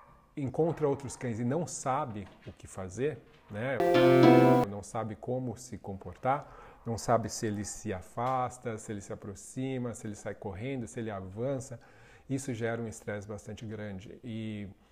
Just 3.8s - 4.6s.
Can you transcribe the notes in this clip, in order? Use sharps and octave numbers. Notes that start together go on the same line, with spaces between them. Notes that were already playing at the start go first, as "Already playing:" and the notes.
Already playing: F3 G4
C3 F4
B3 E4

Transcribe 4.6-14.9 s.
não sabe como se comportar, não sabe se ele se afasta, se ele se aproxima, se ele sai correndo, se ele avança, isso gera um estresse bastante grande. E